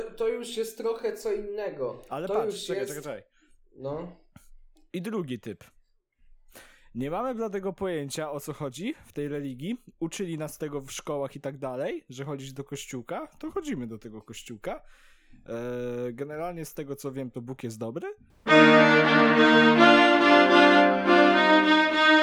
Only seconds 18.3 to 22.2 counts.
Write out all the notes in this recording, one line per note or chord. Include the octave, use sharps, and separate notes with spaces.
D#3 A#3 D4 D#4
D4
D4
D#4
D4 F4
G3 C4 D4 F4
D4 F4
D4 F4
D#4
D#4
D#4